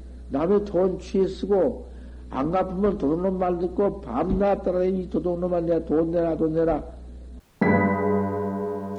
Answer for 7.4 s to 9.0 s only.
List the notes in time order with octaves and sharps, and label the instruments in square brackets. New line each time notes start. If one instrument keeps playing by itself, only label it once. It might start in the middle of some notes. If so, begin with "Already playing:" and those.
[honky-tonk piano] G2 G#3 G#4 B6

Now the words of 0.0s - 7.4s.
남의 돈 취해 쓰고 안 갚으면 도둑놈 말 듣고 밤낮 따라 이 도둑놈만 내가 돈 내라 돈 내라